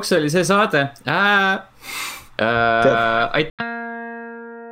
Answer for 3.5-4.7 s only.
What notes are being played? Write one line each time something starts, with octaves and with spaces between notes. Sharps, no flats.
A#3